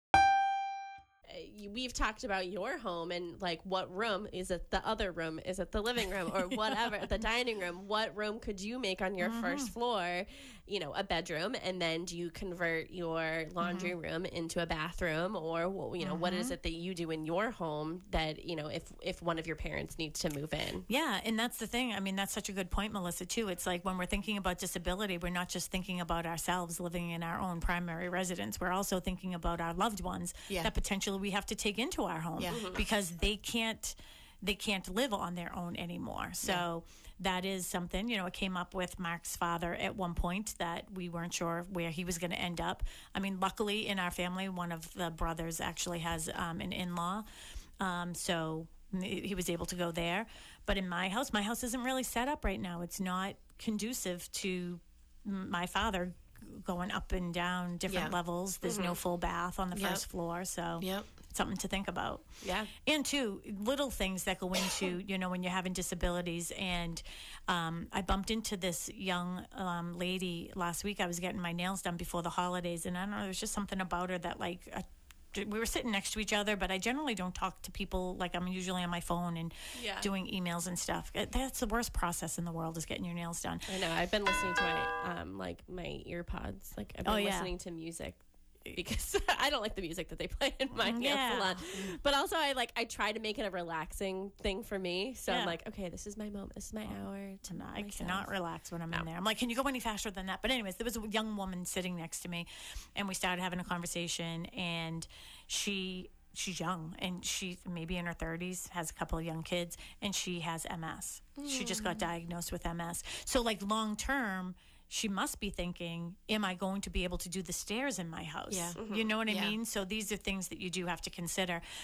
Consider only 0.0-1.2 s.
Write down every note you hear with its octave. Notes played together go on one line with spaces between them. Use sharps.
G5